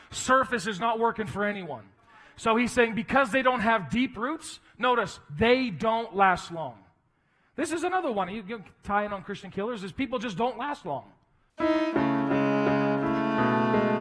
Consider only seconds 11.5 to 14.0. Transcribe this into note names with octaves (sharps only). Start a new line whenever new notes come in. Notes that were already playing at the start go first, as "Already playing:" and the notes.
D#4 E4
C#3 A3
C#3 G#3
C#3
A3 E4
B2
G#3